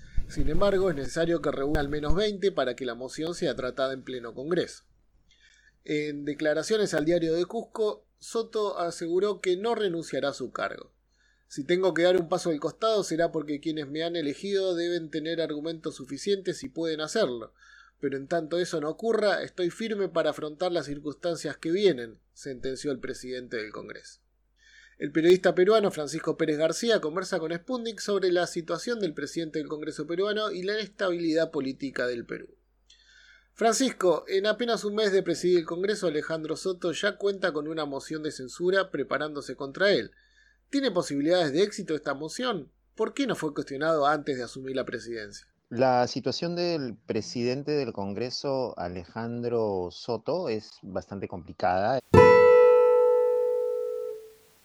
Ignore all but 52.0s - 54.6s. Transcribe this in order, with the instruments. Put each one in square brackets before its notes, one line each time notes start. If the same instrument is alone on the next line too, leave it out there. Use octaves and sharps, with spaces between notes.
[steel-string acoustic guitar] A4 B4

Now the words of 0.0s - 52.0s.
Sin embargo, es necesario que reúna al menos 20 para que la moción sea tratada en pleno Congreso. En declaraciones al diario de Cusco, Soto aseguró que no renunciará a su cargo. Si tengo que dar un paso al costado será porque quienes me han elegido deben tener argumentos suficientes y pueden hacerlo. Pero en tanto eso no ocurra, estoy firme para afrontar las circunstancias que vienen, sentenció el presidente del Congreso. El periodista peruano Francisco Pérez García conversa con Sputnik sobre la situación del presidente del Congreso peruano y la inestabilidad política del Perú. Francisco, en apenas un mes de presidir el Congreso, Alejandro Soto ya cuenta con una moción de censura preparándose contra él. ¿Tiene posibilidades de éxito esta moción? ¿Por qué no fue cuestionado antes de asumir la presidencia? La situación del presidente del Congreso, Alejandro Soto, es bastante complicada.